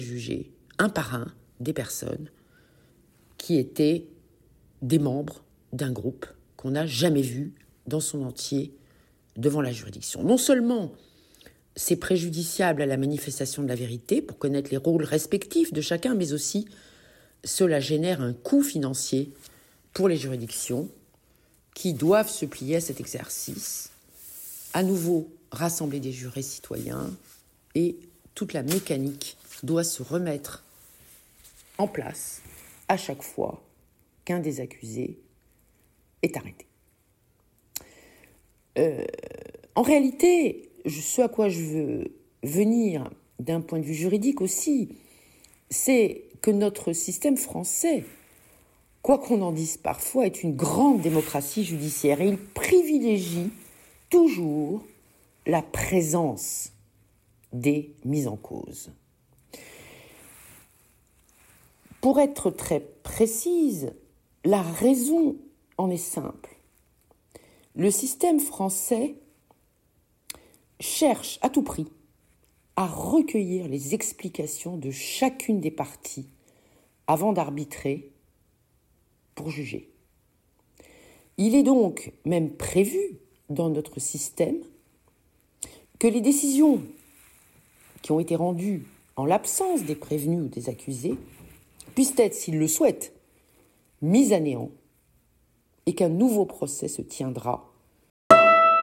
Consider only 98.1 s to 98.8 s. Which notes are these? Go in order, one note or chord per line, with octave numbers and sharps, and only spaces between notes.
E5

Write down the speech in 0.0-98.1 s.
jugé un par un des personnes qui étaient des membres d'un groupe qu'on n'a jamais vu dans son entier devant la juridiction. Non seulement c'est préjudiciable à la manifestation de la vérité pour connaître les rôles respectifs de chacun, mais aussi cela génère un coût financier pour les juridictions qui doivent se plier à cet exercice, à nouveau rassembler des jurés citoyens et toute la mécanique doit se remettre en place à chaque fois qu'un des accusés est arrêté. Euh, en réalité, ce à quoi je veux venir d'un point de vue juridique aussi, c'est que notre système français, quoi qu'on en dise parfois, est une grande démocratie judiciaire et il privilégie toujours la présence des mises en cause. Pour être très précise, La raison en est simple. Le système français cherche à tout prix à recueillir les explications de chacune des parties avant d'arbitrer pour juger. Il est donc même prévu dans notre système que les décisions ont été rendues en l'absence des prévenus ou des accusés puissent être, s'ils le souhaitent, mises à néant et qu'un nouveau procès se tiendra